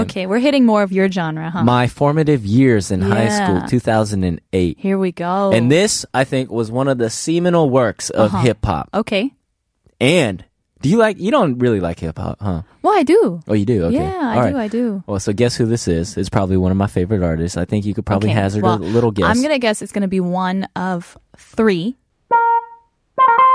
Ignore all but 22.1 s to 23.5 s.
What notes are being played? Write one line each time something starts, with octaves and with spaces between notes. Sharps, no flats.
A#4
C5
A#4
C5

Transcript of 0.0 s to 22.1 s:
Okay, we're hitting more of your genre, huh? My formative years in high school, 2008. Here we go. And this, I think, was one of the seminal works of Uh-huh. hip hop. Okay. And do you like, you don't really like hip hop, huh? Well, I do. Oh, you do? Okay. Yeah, I All do. right. I do. Well, so guess who this is? It's probably one of my favorite artists. I think you could probably Okay, hazard well, a little guess. I'm gonna guess it's gonna be one of three.